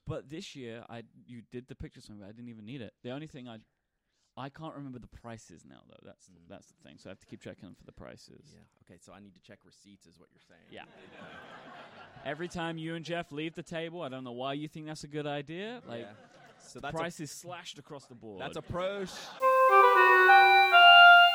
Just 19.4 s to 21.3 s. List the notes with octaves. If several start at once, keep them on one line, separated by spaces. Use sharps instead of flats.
C5
G4
B4
F#4
G5
F5